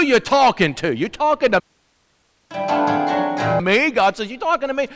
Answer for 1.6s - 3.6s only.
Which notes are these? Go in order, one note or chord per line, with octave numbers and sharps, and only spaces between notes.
G3 E4
A3 B3 D4 E4 F4
B3 C4 D4 F4 G#4 A4
F#3 D4 F#4 C6
E2 A#2 G3 E4 G#4 D#5